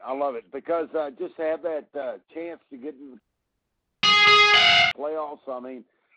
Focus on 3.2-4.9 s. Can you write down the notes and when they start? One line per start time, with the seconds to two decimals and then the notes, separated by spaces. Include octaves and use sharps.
4.04 G#4
4.27 G#4
4.54 F5 F#5